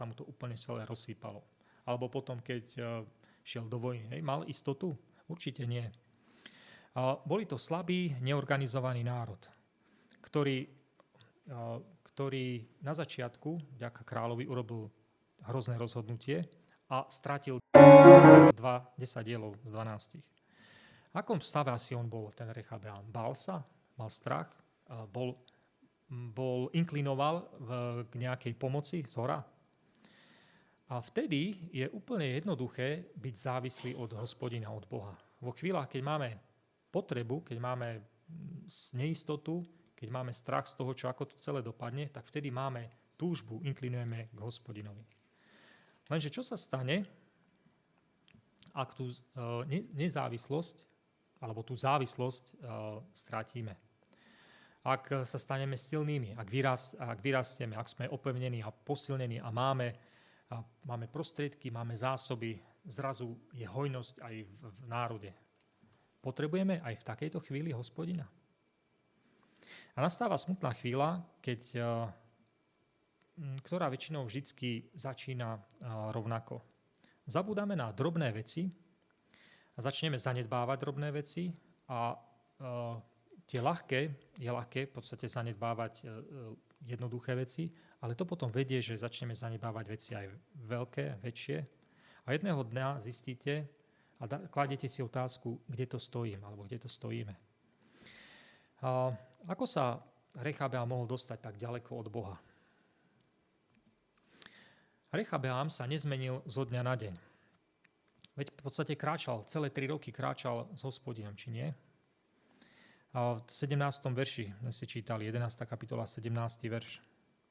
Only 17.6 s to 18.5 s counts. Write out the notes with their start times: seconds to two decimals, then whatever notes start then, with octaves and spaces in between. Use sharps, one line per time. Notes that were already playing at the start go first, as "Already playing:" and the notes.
17.75 D3 C#4 D4
18.04 F3 F4
18.14 E3 E4
18.24 D#3 D#4
18.33 E3 E4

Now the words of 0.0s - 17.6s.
sa mu to úplne celé rozsýpalo? Alebo potom, keď e, šiel do vojny. Hej, mal istotu? Určite nie. Boli to slabý, neorganizovaný národ, ktorý ktorý na začiatku, vďaka kráľovi, urobil hrozné rozhodnutie a stratil